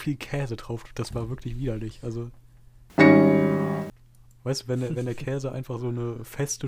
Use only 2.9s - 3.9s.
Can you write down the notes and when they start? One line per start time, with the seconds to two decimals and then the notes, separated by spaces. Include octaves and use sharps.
2.98 G#1 G3 C#4 A#6 C#7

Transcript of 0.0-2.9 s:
viel Käse drauf, das war wirklich widerlich. Also,